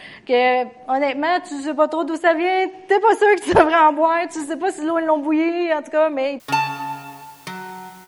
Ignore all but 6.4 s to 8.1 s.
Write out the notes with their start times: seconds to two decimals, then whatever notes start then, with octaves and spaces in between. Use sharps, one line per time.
6.48 C#3 A5
7.47 F#3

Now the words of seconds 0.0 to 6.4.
que, honnêtement, tu sais pas trop d'où ça vient, t'es pas sûr que tu devrais en boire, tu sais pas si l'eau ils l'ont bouilli, en tout cas, mais ils